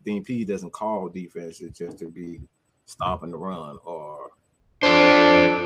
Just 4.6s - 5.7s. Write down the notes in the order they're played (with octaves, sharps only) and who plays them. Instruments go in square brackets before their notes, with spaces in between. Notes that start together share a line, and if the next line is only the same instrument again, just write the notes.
[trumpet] D4 [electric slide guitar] F4 A4 C5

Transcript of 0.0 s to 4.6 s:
Dean Pees doesn't call defenses just to be stopping the run or